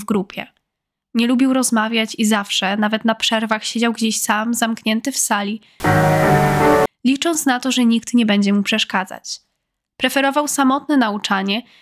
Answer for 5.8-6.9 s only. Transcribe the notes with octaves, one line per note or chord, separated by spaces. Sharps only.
G#2 D#3 F#3
D2 D3 G3
D3 F#3 A3 D4 F#4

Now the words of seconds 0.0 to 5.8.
grupie. Nie lubił rozmawiać i zawsze, nawet na przerwach, siedział gdzieś sam, zamknięty w sali,